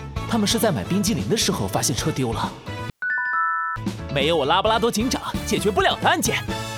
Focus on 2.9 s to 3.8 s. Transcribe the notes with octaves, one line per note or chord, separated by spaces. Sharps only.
F#6
A6
B5
A6
E6